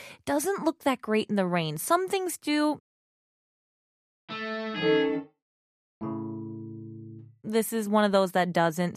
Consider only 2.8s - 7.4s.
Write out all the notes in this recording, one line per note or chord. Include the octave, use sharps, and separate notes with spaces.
A3
D#3 C#4 G#4 A4
A2 C#3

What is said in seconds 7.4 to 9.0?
This is one of those that doesn't.